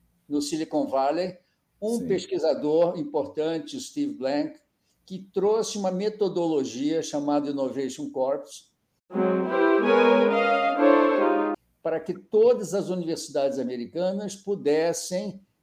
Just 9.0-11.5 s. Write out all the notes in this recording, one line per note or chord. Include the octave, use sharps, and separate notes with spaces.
F#3 G#3 C4
E4 G4 B4 C5
G#3 B3 A#4 B4 C#5 G#5
C#4 D#5 F5
D4 E4 A4 C5 C#5
G#3 D#4 F4 G4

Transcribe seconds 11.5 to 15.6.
para que todas as universidades americanas pudessem